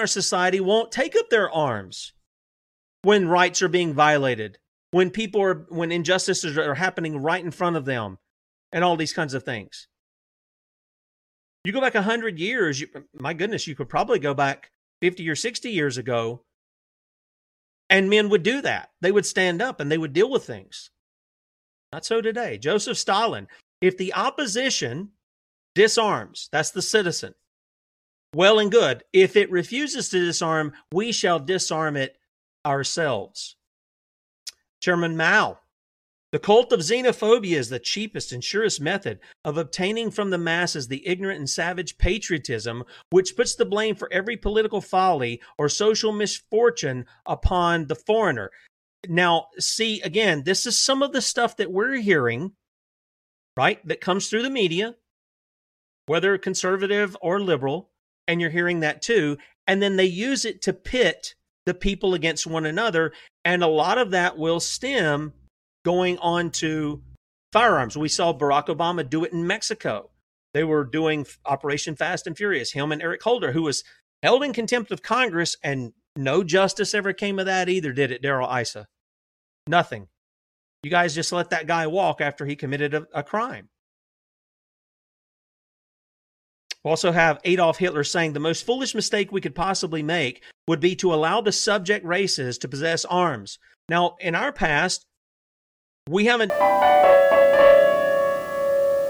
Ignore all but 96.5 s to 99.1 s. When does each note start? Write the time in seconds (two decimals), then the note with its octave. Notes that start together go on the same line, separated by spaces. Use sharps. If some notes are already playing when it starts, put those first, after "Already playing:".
Already playing: D5 E5
96.61 G5 B5
96.82 D5 F#5
97.03 C#5 E5
97.31 C#5 E5
97.53 D5
97.59 C#5 E5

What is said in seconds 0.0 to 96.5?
our society won't take up their arms when rights are being violated, when people are, when injustices are happening right in front of them, and all these kinds of things. You go back 100 years, you, my goodness, you could probably go back 50 or 60 years ago, and men would do that. They would stand up and they would deal with things. Not so today. Joseph Stalin, if the opposition disarms, that's the citizen, well and good. If it refuses to disarm, we shall disarm it ourselves. Chairman Mao, the cult of xenophobia is the cheapest and surest method of obtaining from the masses the ignorant and savage patriotism which puts the blame for every political folly or social misfortune upon the foreigner. Now, see, again, this is some of the stuff that we're hearing right? That comes through the media, whether conservative or liberal, and you're hearing that too. And then they use it to pit the people against one another. And a lot of that will stem going on to firearms. We saw Barack Obama do it in Mexico. They were doing Operation Fast and Furious, him and Eric Holder, who was held in contempt of Congress, and no justice ever came of that either, did it, Darrell Issa? Nothing. You guys just let that guy walk after he committed a, a crime. We also have Adolf Hitler saying the most foolish mistake we could possibly make would be to allow the subject races to possess arms. Now, in our past, we haven't